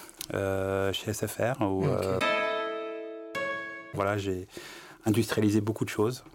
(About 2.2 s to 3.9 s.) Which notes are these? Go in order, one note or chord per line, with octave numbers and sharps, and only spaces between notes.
E4 A4 D#5
C#5